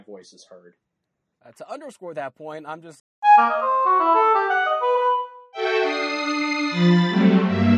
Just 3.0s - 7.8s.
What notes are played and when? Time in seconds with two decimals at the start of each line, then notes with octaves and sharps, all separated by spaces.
3.24 G#5
3.38 A#3
3.50 D#5
3.62 C5
3.86 F#4
4.00 E4
4.15 A4
4.35 G4
4.50 F#5
4.66 D#5
4.82 B4
4.97 B4
5.52 F#4 A4 E5 G5
5.82 D4 D#6 C7
6.67 F3 B5 A6
7.07 F#3 G3 A3 C4
7.45 G2 A#3 E5